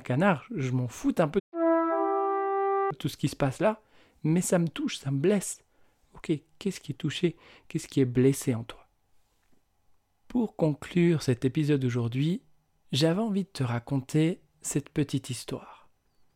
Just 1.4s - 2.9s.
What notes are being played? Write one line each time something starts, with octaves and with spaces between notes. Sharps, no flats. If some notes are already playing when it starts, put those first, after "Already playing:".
E4
G4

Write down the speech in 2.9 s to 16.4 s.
de tout ce qui se passe là, mais ça me touche, ça me blesse. Ok, qu'est-ce qui est touché? Qu'est-ce qui est blessé en toi? Pour conclure cet épisode d'aujourd'hui, j'avais envie de te raconter cette petite histoire.